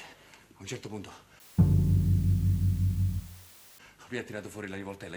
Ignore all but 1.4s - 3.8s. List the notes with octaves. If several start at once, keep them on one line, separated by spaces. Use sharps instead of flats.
G1 F#2 D3 F3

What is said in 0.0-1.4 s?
A un certo punto